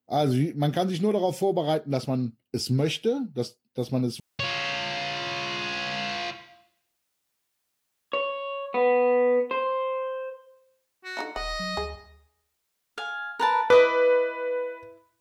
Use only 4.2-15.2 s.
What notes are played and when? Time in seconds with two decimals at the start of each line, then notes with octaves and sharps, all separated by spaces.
4.40 F4 C#5
8.13 C#5
8.74 B3
9.51 C5
11.04 F#4
11.17 D3 D#4 F4
11.36 D#1 D#5 F#5
11.59 F#3
11.77 D2 G#4
12.98 F5 G#5
13.39 A#4 B4 A5
13.70 E4 B4 D#5 D6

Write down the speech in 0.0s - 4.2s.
Also man kann sich nur darauf vorbereiten, dass man es möchte, dass, dass man es